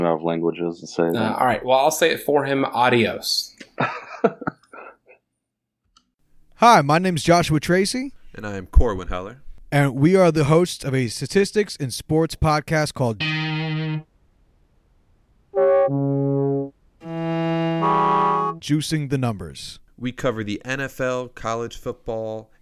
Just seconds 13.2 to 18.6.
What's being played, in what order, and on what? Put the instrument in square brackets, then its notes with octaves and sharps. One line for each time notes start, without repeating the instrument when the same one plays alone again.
[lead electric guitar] D#3
[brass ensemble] G4 C#5
C#3
[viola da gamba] E3
[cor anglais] G3 [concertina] F#4 G#4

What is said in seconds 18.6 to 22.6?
Juicing the Numbers. We cover the NFL, college football,